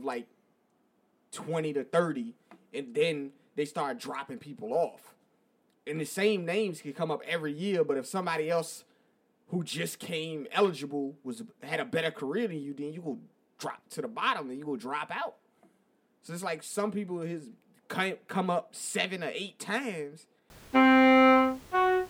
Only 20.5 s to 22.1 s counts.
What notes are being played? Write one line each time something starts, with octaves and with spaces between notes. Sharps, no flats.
C4
F#4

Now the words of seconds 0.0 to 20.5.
like twenty to thirty, and then they start dropping people off. And the same names can come up every year, but if somebody else who just came eligible was had a better career than you, then you go drop to the bottom and you go drop out. So it's like some people come come up seven or eight times